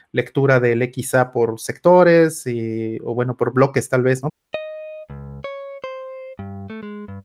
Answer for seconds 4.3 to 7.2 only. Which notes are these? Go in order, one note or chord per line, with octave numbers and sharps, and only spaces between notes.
D#5
C#2
C#5
C5
G2
A3
G#3
G2